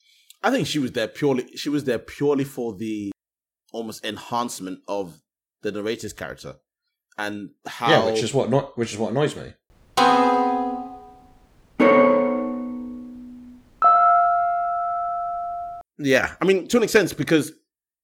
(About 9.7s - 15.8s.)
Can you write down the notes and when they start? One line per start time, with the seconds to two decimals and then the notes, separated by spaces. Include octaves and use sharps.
9.97 B3 C4 G#4
11.80 B3 D#4 A4 C5 C#5
13.82 F5 E6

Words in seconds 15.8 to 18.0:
Yeah, I mean, to an extent, because